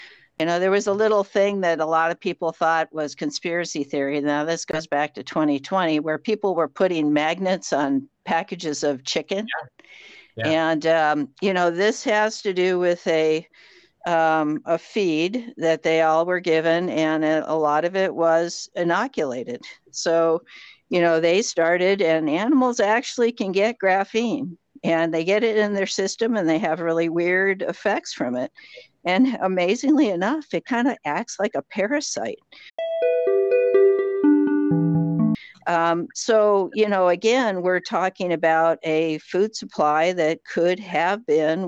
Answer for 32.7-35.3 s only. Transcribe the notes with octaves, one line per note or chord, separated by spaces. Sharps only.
E5
B4
G4
B4
G4
G4
D4
D4
E3
E3
A3